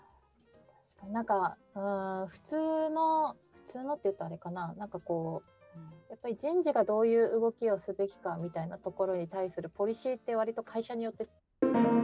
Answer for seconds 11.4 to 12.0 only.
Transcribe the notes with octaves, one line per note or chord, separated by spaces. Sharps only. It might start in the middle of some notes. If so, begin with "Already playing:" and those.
C4
A#3
A#3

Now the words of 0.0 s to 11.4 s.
確かになんかうん普通の普通のって言ったらあれかななんかこうやっぱり人事がどういう動きをすべきかみたいなところに対するポリシーって割と会社によって